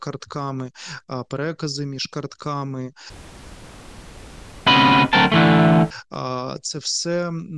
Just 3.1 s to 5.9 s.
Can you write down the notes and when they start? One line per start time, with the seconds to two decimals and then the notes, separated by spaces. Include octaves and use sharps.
4.67 D2 C3 B3 C#4 D#5 B5
5.13 D2 F#3 C4 A#4 A5
5.32 D3 E3 A3